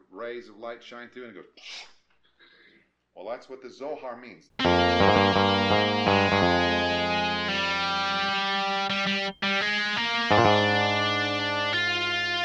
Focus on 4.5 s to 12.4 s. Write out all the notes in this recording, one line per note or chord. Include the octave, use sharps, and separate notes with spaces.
C4
F2 A#3
G2
G#2
G2
G2
G#2
G2 G#3
G2
F2
G3
G3
G3
G3
G#3
A#3
G#2 D4
A#2
G#2
F4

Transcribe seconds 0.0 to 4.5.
rays of light shine through and it goes. Well, that's what the Zohar means.